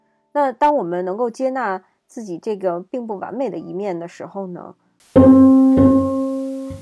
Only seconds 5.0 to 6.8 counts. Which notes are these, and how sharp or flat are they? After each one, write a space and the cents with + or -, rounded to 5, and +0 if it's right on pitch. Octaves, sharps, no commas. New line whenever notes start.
C4 +20
C4 +40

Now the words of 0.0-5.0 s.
那当我们能够接纳自己这个并不完美的一面的时候呢？